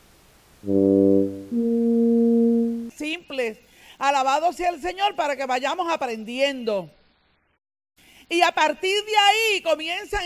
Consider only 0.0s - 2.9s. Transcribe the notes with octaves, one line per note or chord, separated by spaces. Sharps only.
G2
A#3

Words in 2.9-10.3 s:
simples. Alabado sea el Señor para que vayamos aprendiendo. Y a partir de ahí comienzan